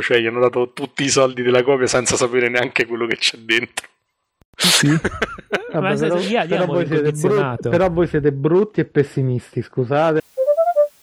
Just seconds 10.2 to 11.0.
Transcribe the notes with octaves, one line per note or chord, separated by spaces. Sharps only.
C5
D5
E5
F5
D5